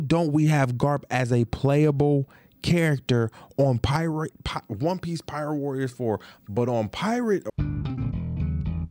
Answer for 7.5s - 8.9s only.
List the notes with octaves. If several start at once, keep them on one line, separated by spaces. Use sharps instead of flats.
G1 D2 A2 D4
C3 C4
F1 A#2 D3 C4
E1
D#2 C#3 F#3
G1 E2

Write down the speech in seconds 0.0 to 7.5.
don't we have Garp as a playable character on Pirate Pi- One Piece Pirate Warriors 4, but on Pirate